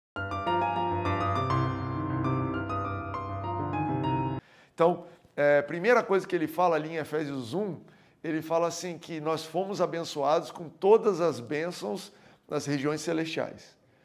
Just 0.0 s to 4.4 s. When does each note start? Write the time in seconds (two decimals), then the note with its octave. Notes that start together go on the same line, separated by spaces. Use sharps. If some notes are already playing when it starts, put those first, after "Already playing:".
0.16 G2 F6
0.31 G2 D6
0.46 F3 A#5
0.61 F3 G#5
0.76 F3 A#5
0.91 G2
1.05 G2 D6
1.20 G2 D#6
1.35 C3 D6
1.50 C2 C6
1.65 C2
1.80 C2
1.94 D#3
2.10 C2
2.24 C3 D6
2.40 C2
2.54 G2 F6
2.69 G2 D#6
2.84 G2 D6
2.99 G2
3.14 G2 C6
3.29 G2
3.44 F3 A#5
3.59 D3
3.73 D#3 G#5
3.88 C3
4.03 C2 A#5